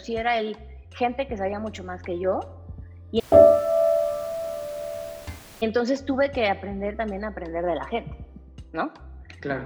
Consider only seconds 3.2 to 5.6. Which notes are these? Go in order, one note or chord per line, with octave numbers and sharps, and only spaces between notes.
D5 E5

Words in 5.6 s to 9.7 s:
entonces tuve que aprender también a aprender de la gente, ¿no? Claro.